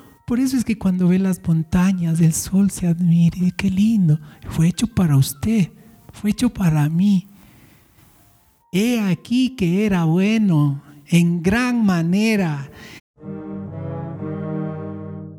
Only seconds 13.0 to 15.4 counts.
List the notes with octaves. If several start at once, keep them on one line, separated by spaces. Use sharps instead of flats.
G1 G2 D#3 G3
C#3 E3
D#3 G3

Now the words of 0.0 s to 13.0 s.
Por eso es que cuando ve las montañas, el sol se admira, qué lindo. Fue hecho para usted, fue hecho para mí. He aquí que era bueno en gran manera.